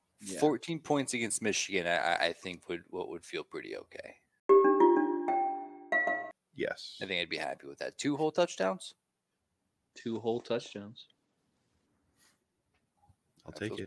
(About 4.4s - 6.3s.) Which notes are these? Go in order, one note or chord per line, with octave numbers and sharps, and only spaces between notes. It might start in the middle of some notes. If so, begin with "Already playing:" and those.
G4
D4
F4
D4
G5
F5
F5